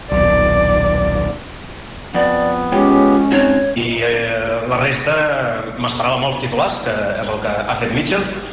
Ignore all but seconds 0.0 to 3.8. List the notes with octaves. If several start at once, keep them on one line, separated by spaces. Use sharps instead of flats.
D#1 B1 D5
F2 B3 D5
G#3 C#4 F4 G4 C#5 G5
C4 D#4 F#4 C#5